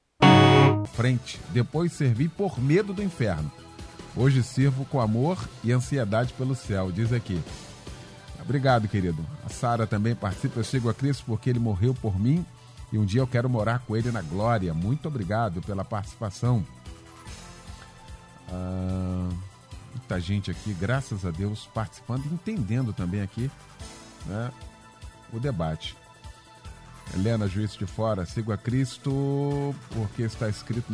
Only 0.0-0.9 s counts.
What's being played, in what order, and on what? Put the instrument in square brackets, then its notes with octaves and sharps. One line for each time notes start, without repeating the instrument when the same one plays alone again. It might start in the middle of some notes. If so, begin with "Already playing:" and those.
[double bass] G#2 D#4 [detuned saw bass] C#3 [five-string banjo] F#3 [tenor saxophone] F#4